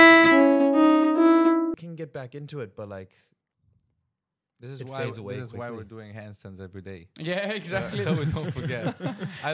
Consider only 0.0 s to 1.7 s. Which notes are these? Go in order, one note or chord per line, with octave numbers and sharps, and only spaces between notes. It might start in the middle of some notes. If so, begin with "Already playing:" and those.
Already playing: E4
C#4
D#4
E4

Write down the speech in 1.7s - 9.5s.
can get back into it, but like, This is It why fades away this is why we're doing handstands every day. yeah, exactly. so we don't forget. I